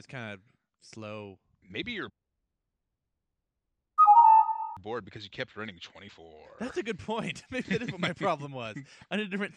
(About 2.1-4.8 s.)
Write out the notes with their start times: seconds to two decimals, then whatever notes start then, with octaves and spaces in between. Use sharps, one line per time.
3.98 D#6
4.07 G#5
4.15 A#5
4.23 A5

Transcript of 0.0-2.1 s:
is kind of slow. Maybe you're